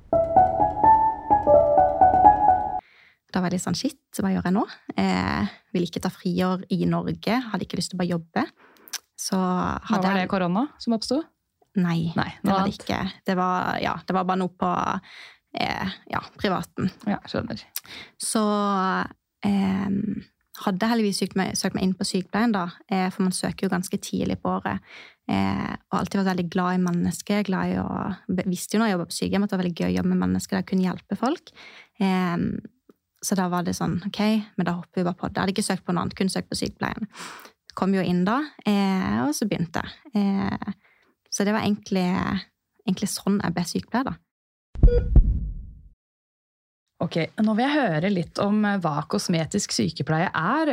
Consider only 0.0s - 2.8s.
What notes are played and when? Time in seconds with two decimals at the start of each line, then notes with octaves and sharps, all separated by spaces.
0.13 E5
0.36 F#5
0.60 G#5
0.84 A5
1.31 G#5
1.47 D5
1.54 E5
1.77 F#5
2.01 F#5
2.14 F#5
2.24 G#5
2.48 F#5